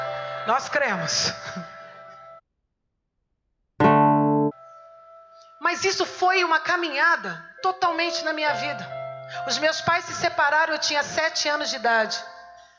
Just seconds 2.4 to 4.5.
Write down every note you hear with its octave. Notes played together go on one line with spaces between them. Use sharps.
D3 A3